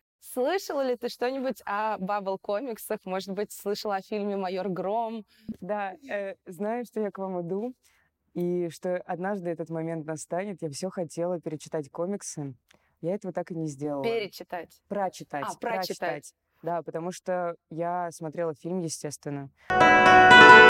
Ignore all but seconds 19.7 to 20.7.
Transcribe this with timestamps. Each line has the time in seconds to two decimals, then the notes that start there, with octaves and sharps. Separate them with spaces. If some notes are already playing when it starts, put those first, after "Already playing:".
Already playing: A2 E3 G#3 F#4
19.80 E4
20.06 F#4
20.31 B4
20.41 A4
20.49 B4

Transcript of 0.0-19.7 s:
Слышала ли ты что-нибудь о Bubble комиксах? Может быть, слышала о фильме «Майор Гром»? Да, э, знаю, что я к вам иду, и что однажды этот момент настанет. Я все хотела перечитать комиксы. Я этого так и не сделала. Перечитать. Прочитать. А, прочитать. прочитать. Да, потому что я смотрела фильм, естественно,